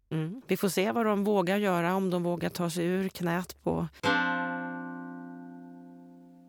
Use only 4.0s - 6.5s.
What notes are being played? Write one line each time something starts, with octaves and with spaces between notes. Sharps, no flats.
F3 C4 D4 F4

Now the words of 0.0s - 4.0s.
Mm. Vi får se vad de vågar göra, om de vågar ta sig ur knät på